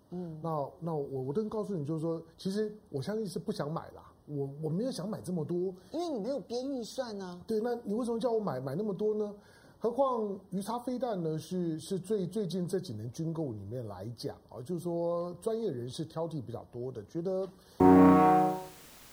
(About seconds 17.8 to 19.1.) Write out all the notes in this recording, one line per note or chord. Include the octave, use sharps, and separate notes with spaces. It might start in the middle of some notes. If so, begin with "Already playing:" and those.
Already playing: F#2 D#3 F#3